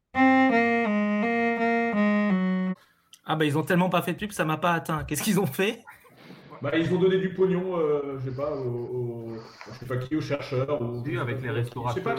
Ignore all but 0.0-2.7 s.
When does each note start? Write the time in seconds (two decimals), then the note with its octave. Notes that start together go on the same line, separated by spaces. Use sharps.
0.15 C4
0.51 A#3
0.87 G#3
1.23 A#3
1.59 A#3
1.95 G#3
2.30 F#3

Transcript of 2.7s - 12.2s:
Ah, bah, ils ont tellement pas fait de pub, ça m'a pas atteint. Qu'est-ce qu'ils ont fait? Bah, ils ont donné du pognon, euh, je sais pas, aux, aux- je sais pas qui, aux chercheurs. Ou, Oui, avec les Je sais pas restaurateurs.